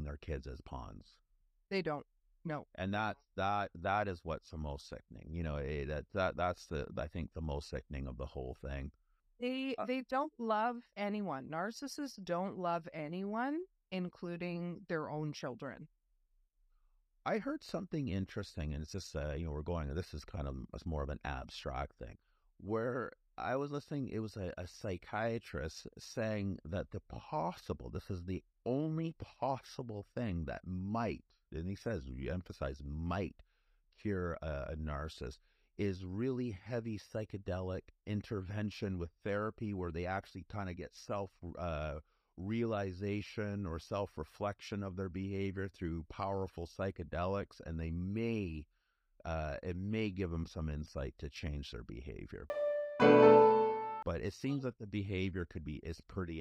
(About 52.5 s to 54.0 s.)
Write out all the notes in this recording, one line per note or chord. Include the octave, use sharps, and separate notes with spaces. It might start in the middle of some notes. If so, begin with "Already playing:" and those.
Already playing: D5
B2 A3 D4 B4
A4